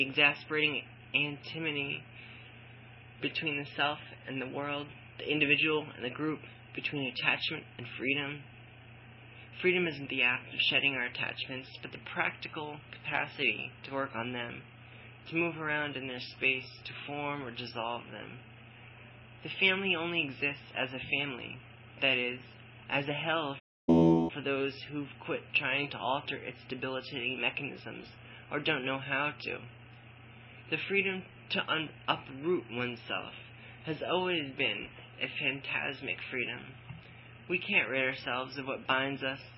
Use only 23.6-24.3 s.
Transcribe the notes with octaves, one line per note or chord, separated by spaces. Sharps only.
E2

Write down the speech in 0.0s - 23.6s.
exasperating antinomy between the self and the world, the individual and the group, between attachment and freedom. Freedom isn't the act of shedding our attachments, but the practical capacity to work on them, to move around in their space, to form or dissolve them. The family only exists as a family, that is, as a hell